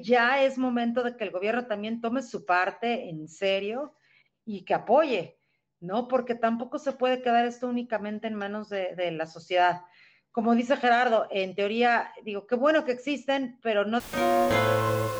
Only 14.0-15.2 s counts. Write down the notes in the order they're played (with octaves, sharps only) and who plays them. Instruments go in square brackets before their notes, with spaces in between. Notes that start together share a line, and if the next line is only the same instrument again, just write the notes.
[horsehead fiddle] B3 F4 [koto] D#4 A#4 [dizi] C#5
[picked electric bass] A2 [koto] A3 F4 B4 [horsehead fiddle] C5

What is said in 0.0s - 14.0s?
ya es momento de que el gobierno también tome su parte en serio y que apoye, ¿no? Porque tampoco se puede quedar esto únicamente en manos de, la sociedad. Como dice Gerardo, en teoría, digo, qué bueno que existen, pero no